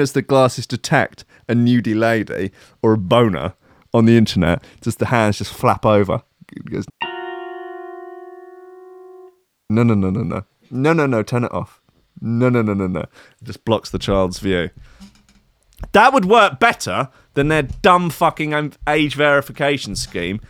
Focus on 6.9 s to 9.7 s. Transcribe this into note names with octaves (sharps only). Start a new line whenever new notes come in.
F4 F#4 A#5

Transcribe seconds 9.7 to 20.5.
no, no, no, no, no. No, no, no, turn it off. No, no, no, no, no. It just blocks the child's view. That would work better than their dumb fucking um, age verification scheme